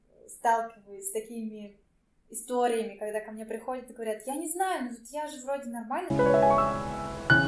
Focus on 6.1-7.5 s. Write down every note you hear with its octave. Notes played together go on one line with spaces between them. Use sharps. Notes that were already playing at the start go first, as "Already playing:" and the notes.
Already playing: C#3 G#3 C#4 E4
B4
C#5
E5
G#5
C#6
E6
C#3 E3 C#4 F#6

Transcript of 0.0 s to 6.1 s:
сталкиваюсь с такими историями, когда ко мне приходят и говорят, я не знаю, ну я же вроде нормально